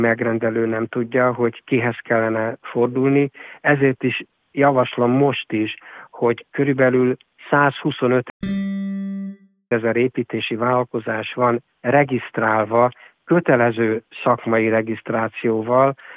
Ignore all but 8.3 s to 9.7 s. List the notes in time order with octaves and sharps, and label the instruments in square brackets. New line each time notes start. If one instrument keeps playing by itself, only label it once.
[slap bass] G3